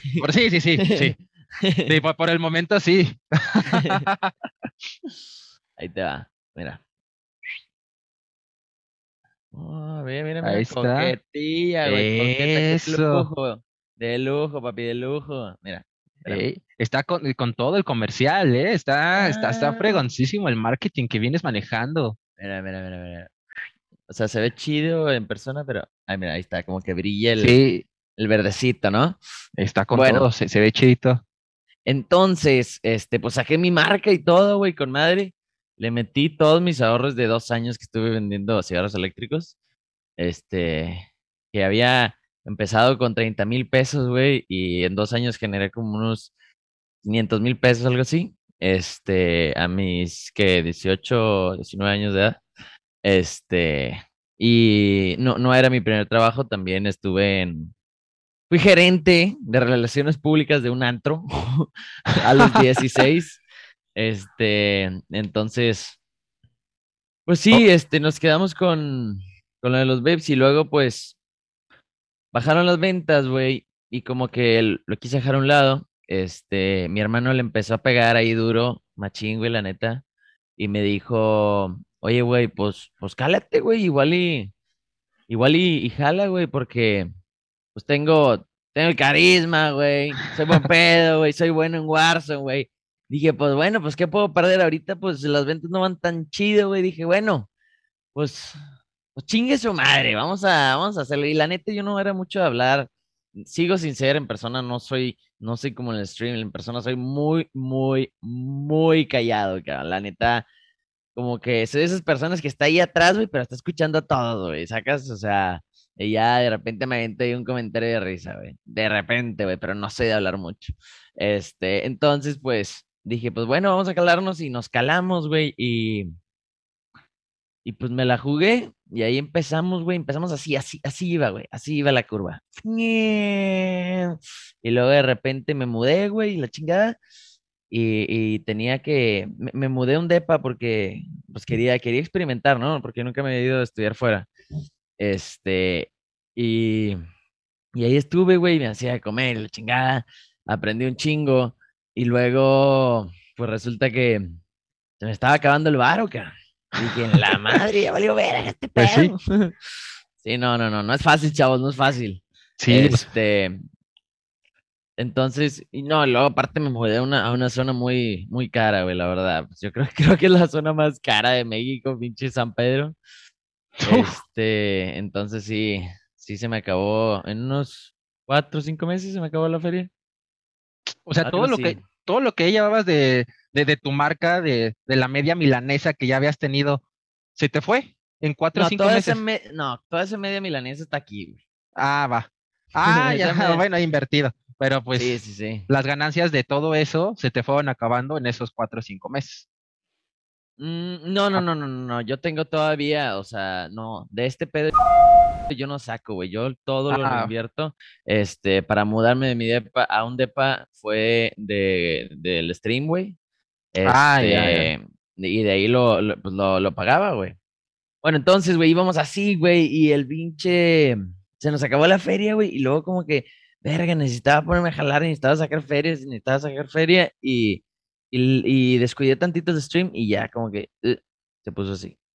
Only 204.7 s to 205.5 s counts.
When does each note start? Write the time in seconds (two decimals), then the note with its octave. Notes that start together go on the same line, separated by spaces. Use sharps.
204.74 D#6
204.79 F#5
204.85 F5